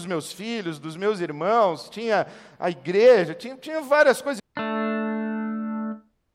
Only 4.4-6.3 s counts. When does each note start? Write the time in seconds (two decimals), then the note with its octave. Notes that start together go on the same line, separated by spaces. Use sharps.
4.57 A3 D4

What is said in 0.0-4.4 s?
meus filhos, dos meus irmãos, tinha a igreja, tinha, tinha várias coisas.